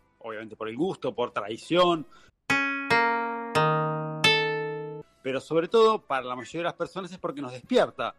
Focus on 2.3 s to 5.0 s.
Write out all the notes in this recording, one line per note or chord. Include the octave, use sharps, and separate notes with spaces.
C#4
A#3
D#3
A4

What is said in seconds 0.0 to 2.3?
obviamente por el gusto, por tradición,